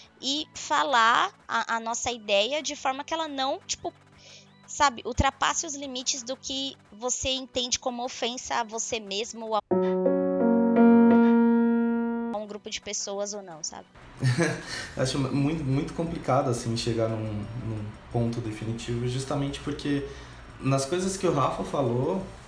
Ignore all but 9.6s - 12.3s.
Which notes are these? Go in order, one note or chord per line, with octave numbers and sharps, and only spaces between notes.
F#3
C#4
A#3
A#3
A#3